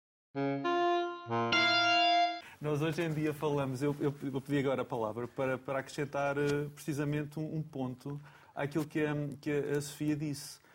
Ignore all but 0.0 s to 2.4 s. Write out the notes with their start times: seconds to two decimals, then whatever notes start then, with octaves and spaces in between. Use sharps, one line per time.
0.36 C#3
0.64 F4
1.29 A#2
1.53 E4 F5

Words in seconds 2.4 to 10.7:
Nós hoje em dia falamos, eu, eu, pedi agora a palavra para, para acrescentar precisamente um, um, ponto àquilo que a, que a Sofia disse.